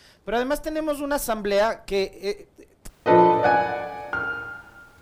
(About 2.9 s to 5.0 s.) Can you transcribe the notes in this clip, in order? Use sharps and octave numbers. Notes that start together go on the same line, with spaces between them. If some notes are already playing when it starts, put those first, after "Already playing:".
F3 D4 A4 B4 D#5
D5 F#5 G#5
F6